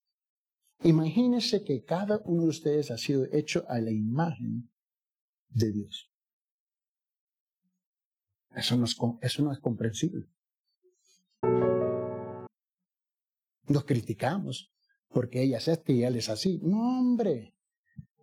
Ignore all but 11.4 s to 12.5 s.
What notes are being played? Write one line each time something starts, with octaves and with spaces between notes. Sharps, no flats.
B2 F#3 A4
C#5
D#5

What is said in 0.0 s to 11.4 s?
Imagínense que cada uno de ustedes ha sido hecho a la imagen de Dios. Eso no es, eso no es comprensible.